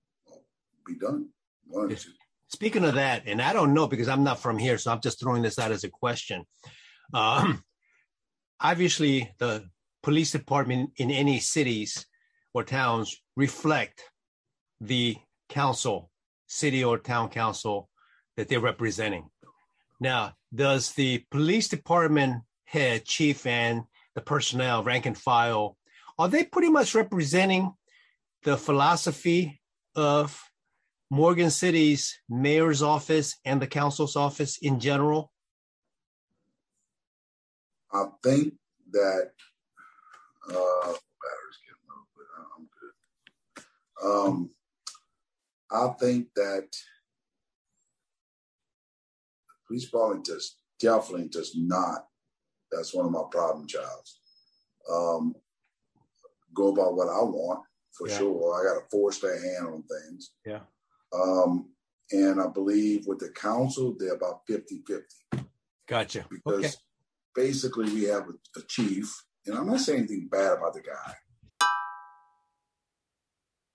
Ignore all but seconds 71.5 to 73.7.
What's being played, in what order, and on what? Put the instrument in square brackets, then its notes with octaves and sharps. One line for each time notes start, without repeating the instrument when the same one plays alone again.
[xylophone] G#5 B5 D6 E6 G6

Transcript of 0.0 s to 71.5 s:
or be done. One Yes. two. Speaking of that, and I don't know because I'm not from here, so I'm just throwing this out as a question. Um, obviously, the police department in any cities or towns reflect the council, city or town council that they're representing. Now, does the police department head, chief, and the personnel, rank and file, are they pretty much representing the philosophy of Morgan City's mayor's office and the council's office in general? I think that uh, battery's getting low, but I'm good. Um, I think that the police department does definitely does not. That's one of my problem childs. Um, go about what I want for Yeah. sure. I got to force their hand on things. Yeah. Um, and I believe with the council, they're about 50 50 Gotcha. because Okay. basically we have a, a chief, and I'm not saying anything bad about the guy,